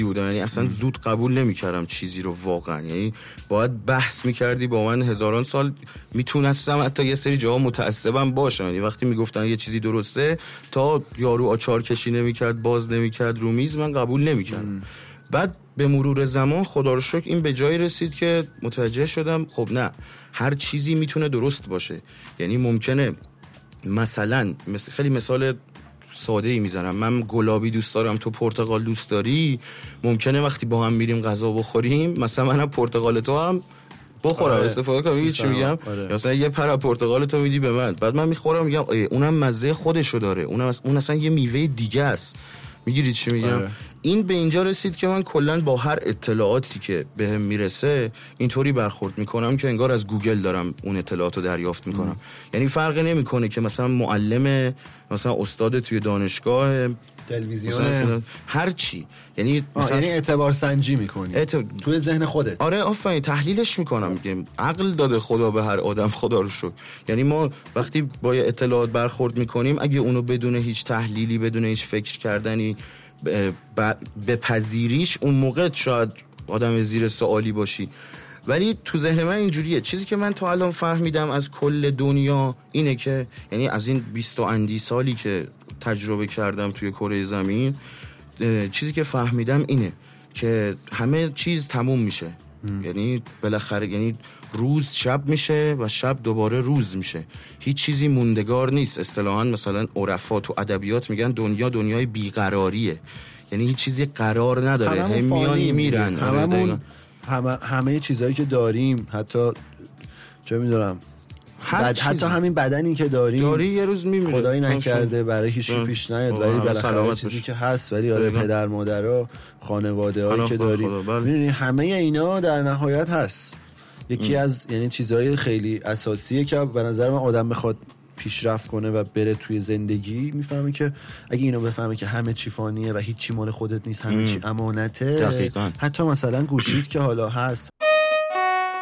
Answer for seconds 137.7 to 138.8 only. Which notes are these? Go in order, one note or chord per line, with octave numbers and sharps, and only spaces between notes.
D#5
F#4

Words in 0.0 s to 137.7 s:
بودم. یعنی اصلا زود قبول نمی‌کردم چیزی رو واقعا. یعنی باید بحث می‌کردی با من هزاران سال. می‌تونستم حتی یه سری جاها متعصبم باشم. یعنی وقتی می‌گفتن یه چیزی درسته تا یارو آچار کشی نمی‌کرد باز نمی‌کرد رو میز من قبول نمی‌کردم. بعد به مرور زمان خدا رو شکر این به جایی رسید که متوجه شدم خب نه هر چیزی می‌تونه درست باشه. یعنی ممکنه مثلا مثل خیلی مثال ساده ای می‌زنم. من گلابی دوست دارم تو پرتقال دوست داری؟ ممکنه وقتی با هم میریم غذا بخوریم مثلا منم پرتقال تو هم بخورم. آره. استفاده کنم. چی. میگم؟ آره. مثلا یه پر پرتقال تو میدی به من. بعد من می‌خورم میگم اونم مزه خودشو داره. اونم اون اصلا یه میوه دیگه است. می‌گیری چی میگم؟ آره. این به اینجا رسید که من کلا با هر اطلاعاتی که بهم می‌رسه اینطوری برخورد می‌کنم که انگار از گوگل دارم اون اطلاعات رو دریافت می‌کنم. یعنی فرقی نمی‌کنه که مثلا معلم مثلا استاد توی دانشگاه تلویزیون هر چی. یعنی مثلا یعنی اعتبار سنجی می‌کنی. اعت- توی ذهن خودت. آره آفرین تحلیلش می‌کنم. میگم عقل داده خدا به هر آدم خدا رو شکر. یعنی ما وقتی با اطلاعات برخورد می‌کنیم اگه اونو بدون هیچ تحلیلی بدون هیچ فکر کردنی ب- ب- بپذیریش اون موقع شاید آدم زیر سوالی باشی. ولی تو ذهن من اینجوریه. چیزی که من تا الان فهمیدم از کل دنیا اینه که یعنی از این 20 و اندی سالی که تجربه کردم توی کره زمین چیزی که فهمیدم اینه که همه چیز تموم میشه. یعنی بالاخره یعنی روز شب میشه و شب دوباره روز میشه. هیچ چیزی موندگار نیست. اصطلاحا مثلا عرفات و ادبیات میگن دنیا دنیای بیقراریه. یعنی هیچ چیزی قرار نداره. هم میان میرن. آره،. هممون همه همه چیزهایی که داریم حتی چه می‌دونم بد... حتی همین بدنی که داریم داری یه روز میمیره. خدایی نکرده برای هیچ آه. پیش نیاد. ولی بالاخره چیزی. که هست ولی آره. پدر مادرها خانواده هایی که خدا، بله. می‌دونی همه اینا در نهایت هست. یکی از یعنی چیزهای خیلی اساسیه که به نظر من آدم بخواد پیشرفت کنه و بره توی زندگی می‌فهمه که اگه اینو بفهمه که همه چی فانیه و هیچی مال خودت نیست همه چی امانته دقیقاً. حتی مثلا گوشید که حالا هست